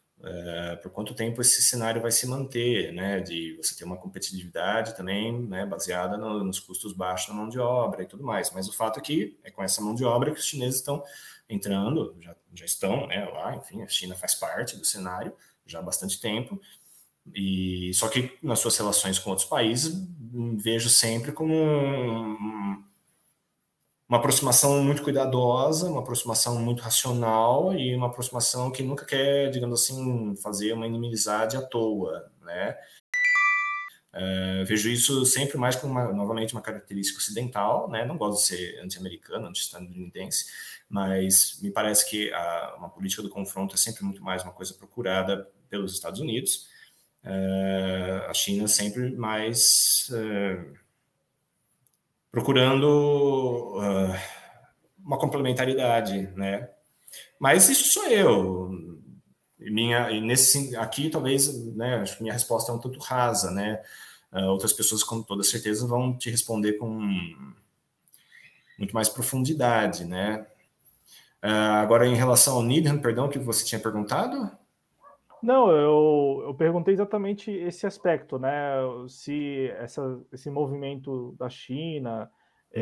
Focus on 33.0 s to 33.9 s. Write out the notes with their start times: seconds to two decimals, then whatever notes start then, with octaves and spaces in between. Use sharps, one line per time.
33.14 B6
33.25 D7
33.35 D6